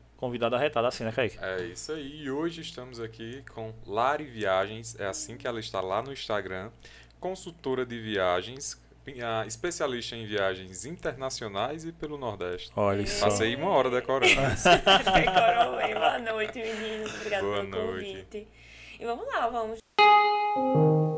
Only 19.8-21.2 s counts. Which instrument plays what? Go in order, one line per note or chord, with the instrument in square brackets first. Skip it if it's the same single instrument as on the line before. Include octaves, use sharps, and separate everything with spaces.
[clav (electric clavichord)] G#4
[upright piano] C4
D#3